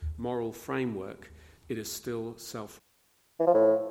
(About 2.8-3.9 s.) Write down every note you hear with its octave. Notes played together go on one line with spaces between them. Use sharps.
E3
F3
A2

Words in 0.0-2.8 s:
moral framework, it is still self